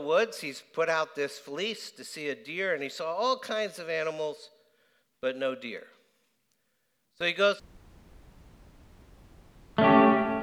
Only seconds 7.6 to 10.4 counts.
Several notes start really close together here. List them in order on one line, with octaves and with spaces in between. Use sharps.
A3 C#4 G4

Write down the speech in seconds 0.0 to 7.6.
woods. He's put out this fleece to see a deer, and he saw all kinds of animals, but no deer. So he goes